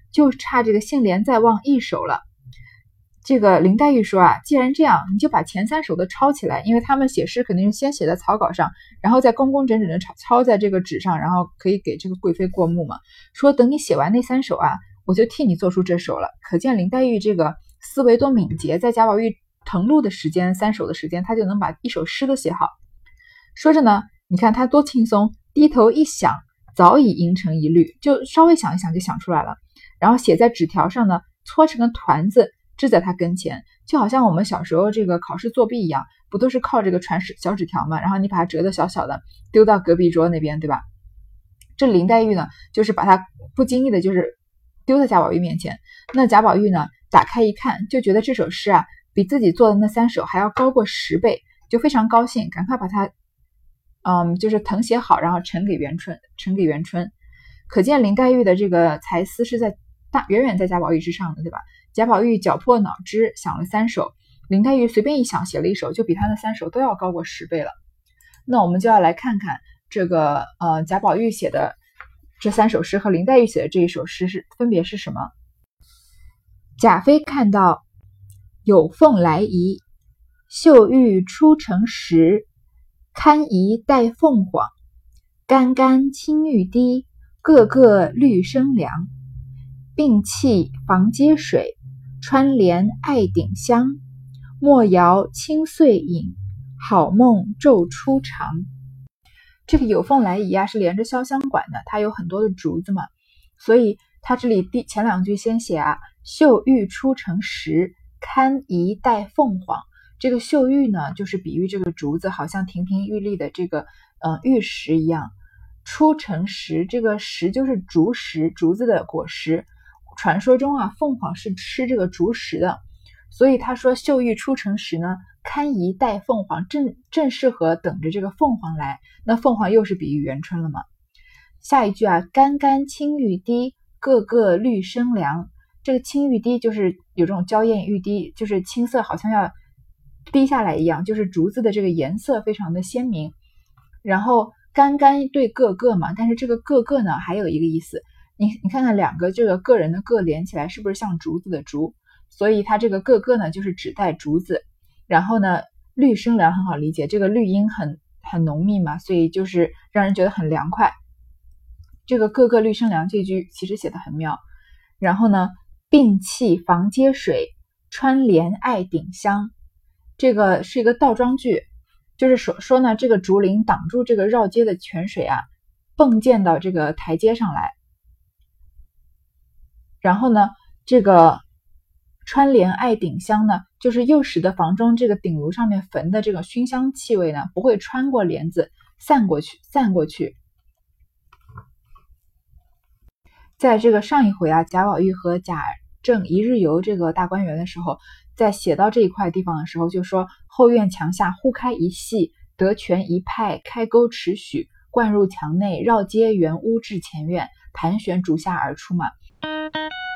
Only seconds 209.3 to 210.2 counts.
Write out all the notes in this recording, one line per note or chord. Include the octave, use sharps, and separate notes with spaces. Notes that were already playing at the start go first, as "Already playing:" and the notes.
D#4
D#4
F#5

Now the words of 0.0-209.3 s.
就差这个杏帘在望一首了。”这个林黛玉说：“啊，既然这样，你就把前三首都抄起来，因为他们写诗肯定是先写在草稿上，然后再工工整整的抄抄在这个纸上，然后可以给这个贵妃过目嘛。说等你写完那三首啊。”我就替你做出这首了，可见林黛玉这个思维多敏捷，在贾宝玉誊录的时间三首的时间，她就能把一首诗都写好。说着呢，你看她多轻松，低头一想，早已吟成一律，就稍微想一想就想出来了，然后写在纸条上呢，搓成个团子，置在他跟前，就好像我们小时候这个考试作弊一样，不都是靠这个传纸小纸条嘛？然后你把它折的小小的，丢到隔壁桌那边，对吧？这林黛玉呢，就是把它不经意的，就是。丢在贾宝玉面前，那贾宝玉呢？打开一看，就觉得这首诗啊，比自己做的那三首还要高过十倍，就非常高兴，赶快把它，嗯，就是誊写好，然后呈给元春，呈给元春。可见林黛玉的这个才思是在大远远在贾宝玉之上的，对吧？贾宝玉绞破脑汁想了三首，林黛玉随便一想写了一首，就比他那三首都要高过十倍了。那我们就要来看看这个呃贾宝玉写的这三首诗和林黛玉写的这一首诗是分别是什么？贾妃看到有凤来仪，绣玉出城时，堪仪带凤凰，干干青玉滴，个个绿生凉。并弃房阶水，穿帘爱顶香。莫摇清碎影，好梦昼初长。这个有凤来仪啊，是连着潇湘馆的，它有很多的竹子嘛，所以它这里第前两句先写啊，秀玉出城时，堪仪带凤凰。这个秀玉呢，就是比喻这个竹子好像亭亭玉立的这个嗯玉石一样。出城时，这个石就是竹石，竹子的果实。传说中啊，凤凰是吃这个竹石的，所以他说秀玉出城时呢，堪宜待凤凰，正正适合等着这个凤凰来。那凤凰又是比喻元春了嘛？下一句啊，干干青玉滴，个个绿生凉。这个青玉滴就是有这种娇艳欲滴，就是青色好像要滴下来一样，就是竹子的这个颜色非常的鲜明。然后干干对个个嘛，但是这个个个呢，还有一个意思。你你看看两个这个个人的个连起来是不是像竹子的竹？所以它这个个个呢就是指代竹子。然后呢，绿生凉很好理解，这个绿荫很很浓密嘛，所以就是让人觉得很凉快。这个个个绿生凉这句其实写的很妙。然后呢，摒弃房阶水，穿帘爱顶香，这个是一个倒装句，就是说说呢这个竹林挡住这个绕街的泉水啊，迸溅到这个台阶上来。然后呢，这个穿帘爱顶香呢，就是又使得房中这个顶炉上面焚的这个熏香气味呢，不会穿过帘子散过去，散过去。在这个上一回啊，贾宝玉和贾政一日游这个大观园的时候，在写到这一块地方的时候，就说后院墙下忽开一隙，得泉一派，开沟尺许，灌入墙内，绕街圆屋至前院，盘旋竹下而出嘛。